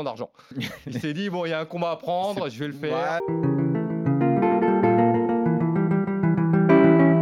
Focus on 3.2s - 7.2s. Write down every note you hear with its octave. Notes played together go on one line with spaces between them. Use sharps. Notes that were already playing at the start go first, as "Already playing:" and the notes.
Already playing: G4 A#4
E3
C#3
E3
A3
E3
C#3
A#3 F4
G3
F4 A4
A#3
F4 A4
G3
A#2 F4 A4
A#3
A#3
A#3
E3
E3
G3
G3
G3
E3
E3
G3
C#4 E4 G4
E3
C#4